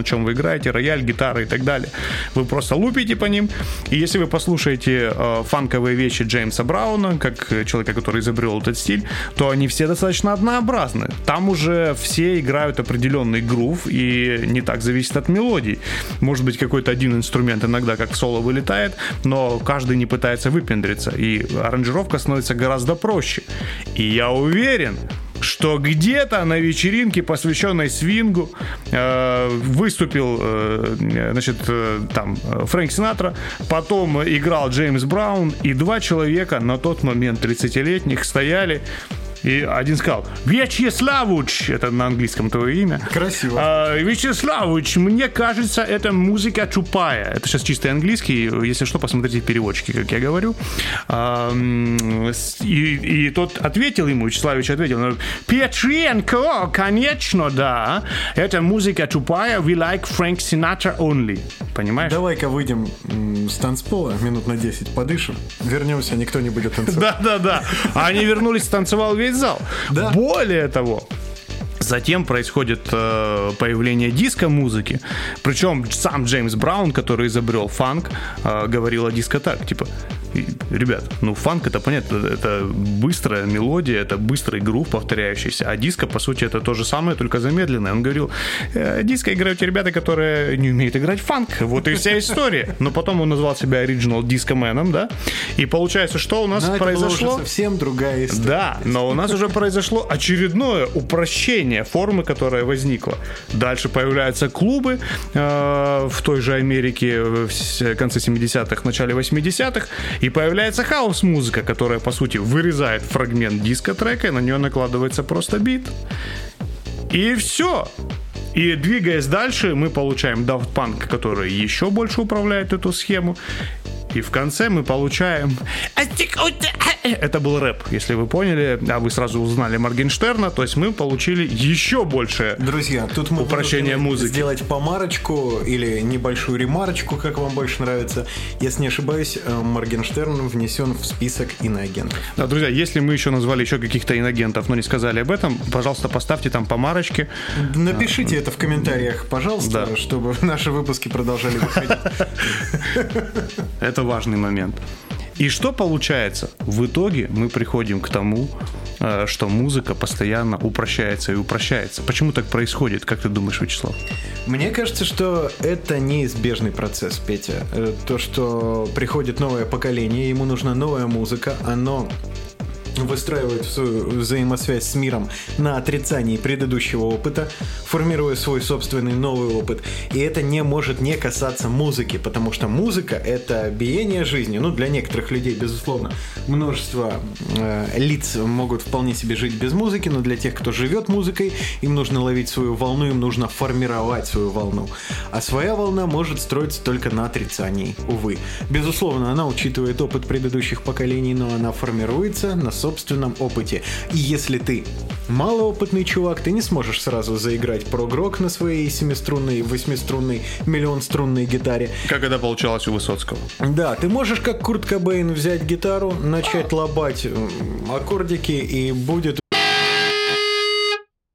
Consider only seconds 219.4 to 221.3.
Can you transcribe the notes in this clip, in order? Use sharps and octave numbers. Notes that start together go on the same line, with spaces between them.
G#4 G5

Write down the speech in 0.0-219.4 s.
чем вы играете, рояль, гитара и так далее. Вы просто лупите по ним. И если вы послушаете э, фанковые вещи Джеймса Брауна, как человека, который изобрел этот стиль, то они все достаточно однообразны. Там уже все играют определенный грув, и не так зависит от мелодий. Может быть, какой-то один инструмент иногда как соло вылетает, но каждый не пытается выпендриться, и аранжировка становится гораздо проще. И я уверен, что где-то на вечеринке, посвященной свингу, э, выступил, э, значит, э, там Фрэнк Синатра, потом играл Джеймс Браун, и два человека на тот момент 30-летних стояли и один сказал, Вячеславович, это на английском твое имя. Красиво. А, Вячеславович, мне кажется, это музыка тупая. Это сейчас чистый английский. Если что, посмотрите переводчики, как я говорю. А, И, и тот ответил ему, Вячеславович ответил, ну, Петренко, конечно, да. Это музыка тупая. We like Frank Sinatra only. Понимаешь? Давай-ка выйдем с танцпола, минут на 10 подышим. Вернемся, никто не будет танцевать. Да, да, да. А Они вернулись, танцевал весь зал. Да. Более того, Затем происходит э, появление диско-музыки. Причем сам Джеймс Браун, который изобрел фанк, э, говорил о диско так, типа, «И, ребят, ну фанк это понятно, это быстрая мелодия, это быстрый грув повторяющийся, а диско, по сути, это то же самое, только замедленное. Он говорил, «Э, диско играют ребята, которые не умеют играть в фанк. Вот и вся история. Но потом он назвал себя оригинал дискоменом, да? И получается, что у нас Но произошло? совсем другая история. Да, но у нас уже произошло очередное упрощение формы, которая возникла. Дальше появляются клубы э, в той же Америке в конце 70-х, начале 80-х, и появляется хаос-музыка, которая, по сути, вырезает фрагмент диско-трека, и на нее накладывается просто бит. И все. И двигаясь дальше, мы получаем Daft Punk, который еще больше управляет эту схему. И в конце мы получаем... Это был рэп, если вы поняли, а вы сразу узнали Моргенштерна, то есть мы получили еще больше Друзья, тут мы Упрощение музыки. сделать помарочку или небольшую ремарочку, как вам больше нравится. Если не ошибаюсь, э, Моргенштерн внесен в список иноагентов. Да, друзья, если мы еще назвали еще каких-то инагентов, но не сказали об этом, пожалуйста, поставьте там помарочки. Напишите это в комментариях, пожалуйста, Да. чтобы наши выпуски продолжали выходить. Это важный момент. И что получается? В итоге мы приходим к тому, э, что музыка постоянно упрощается и упрощается. Почему так происходит? Как ты думаешь, Вячеслав? Мне кажется, что это неизбежный процесс, Петя. Э, То, что приходит новое поколение, ему нужна новая музыка, оно выстраивает свою взаимосвязь с миром на отрицании предыдущего опыта, формируя свой собственный новый опыт. И это не может не касаться музыки, потому что музыка— это биение жизни. Ну, для некоторых людей, безусловно, множество э, лиц могут вполне себе жить без музыки, но для тех, кто живет музыкой, им нужно ловить свою волну, им нужно формировать свою волну. А своя волна может строиться только на отрицании, увы. Безусловно, она учитывает опыт предыдущих поколений, но она формируется на собственном опыте. И если ты малоопытный чувак, ты не сможешь сразу заиграть прогрок на своей семиструнной, восьмиструнной, миллионструнной гитаре. Как это получалось у Высоцкого? Да, ты можешь как Курт Кобейн взять гитару, начать лобать аккордики, и будет